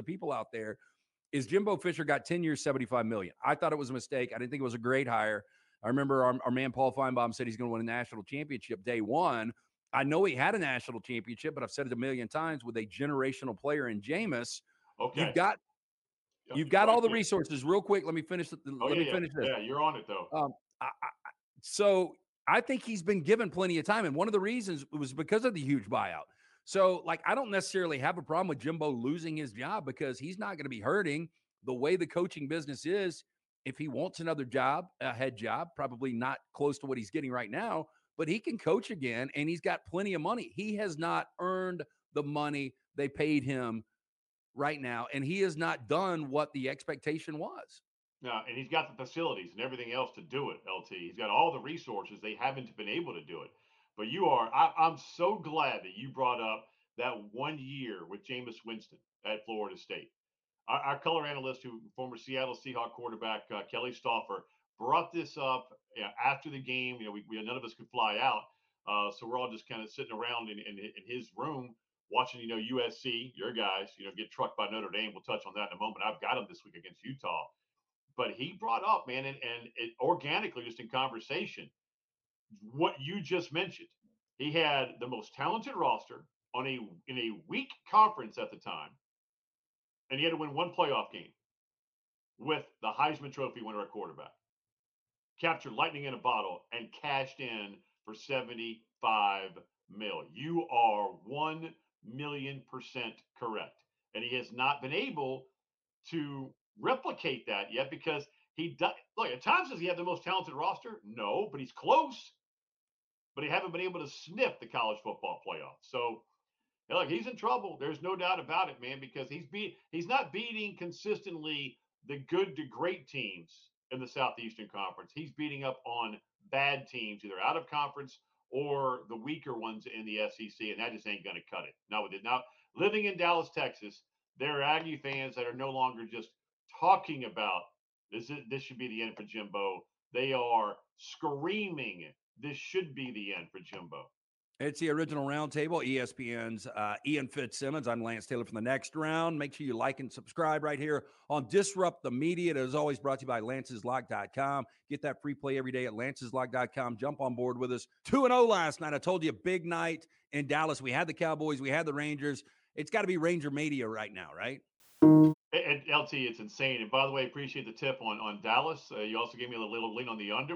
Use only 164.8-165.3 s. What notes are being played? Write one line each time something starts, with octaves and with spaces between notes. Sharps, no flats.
D#3